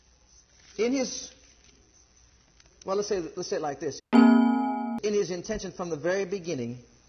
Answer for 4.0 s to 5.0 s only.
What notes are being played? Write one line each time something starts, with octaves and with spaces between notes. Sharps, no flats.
A#3 C4 G#5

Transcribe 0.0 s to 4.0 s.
in his, well, let's say, let's say it like this.